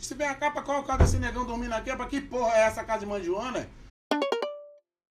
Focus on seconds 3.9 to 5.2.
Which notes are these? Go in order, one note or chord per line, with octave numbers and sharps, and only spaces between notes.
D4
C#5
A#4
D5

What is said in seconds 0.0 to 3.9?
Disse, vem cá, pra qual é o caso desse negão dormindo aqui? Pra que porra é essa casa de Mandiona?